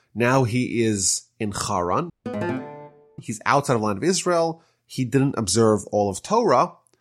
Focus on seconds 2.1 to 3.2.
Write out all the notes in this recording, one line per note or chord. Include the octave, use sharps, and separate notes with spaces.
B3
G#2
F3
C3
D3